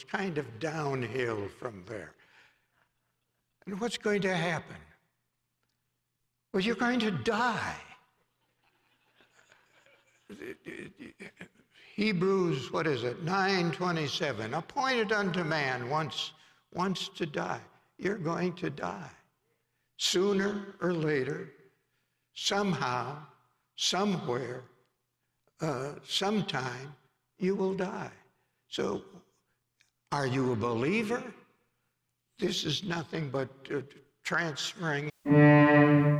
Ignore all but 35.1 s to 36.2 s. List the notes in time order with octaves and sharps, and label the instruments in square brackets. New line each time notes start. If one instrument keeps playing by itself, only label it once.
[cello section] D3